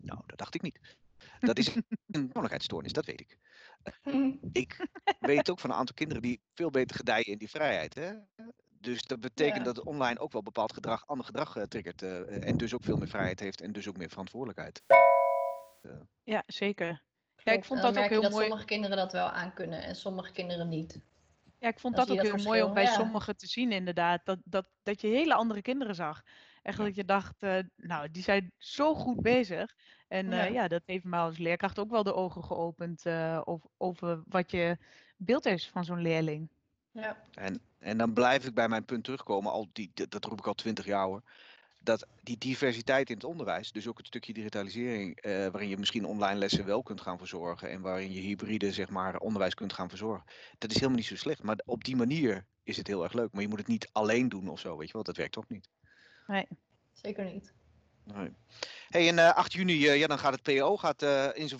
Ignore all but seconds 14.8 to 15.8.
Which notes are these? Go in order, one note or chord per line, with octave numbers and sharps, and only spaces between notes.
C#5 E5 F5 B5 C#7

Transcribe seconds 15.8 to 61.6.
eh. Ja, zeker. Ja, ik vond dat ook heel dat mooi. sommige kinderen dat wel aankunnen en sommige kinderen niet. Ja, ik vond dat ook heel mooi om bij ja. sommigen te zien, inderdaad. Dat, dat, dat je hele andere kinderen zag. Echt dat je dacht, eh, nou, die zijn zo goed bezig. En eh, Ja. ja, dat heeft mij als leerkracht ook wel de ogen geopend eh, over, over wat je beeld is van zo'n leerling. Ja. En, en dan blijf ik bij mijn punt terugkomen, al die, dat dat roep ik al twintig jaar hoor. Dat die diversiteit in het onderwijs, dus ook het stukje digitalisering, eh, waarin je misschien online lessen wel kunt gaan verzorgen en waarin je hybride zeg maar, onderwijs kunt gaan verzorgen, dat is helemaal niet zo slecht. Maar op die manier is het heel erg leuk. Maar je moet het niet alleen doen of zo, weet je wel, dat werkt ook niet. Zeker niet. Nee. Hey, en eh, 8 juni, eh, ja, dan gaat het PO gaat, eh, in zijn